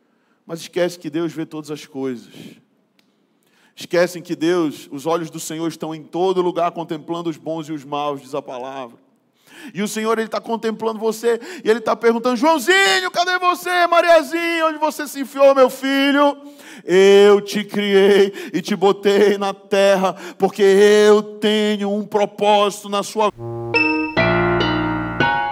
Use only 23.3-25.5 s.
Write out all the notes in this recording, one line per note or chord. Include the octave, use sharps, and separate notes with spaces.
A#2
D#4 A#4 E7
A#1 F4 E5 F5 D7
D#4 F5 A#5 B5
C#5 F5 G#5 A#5 F#6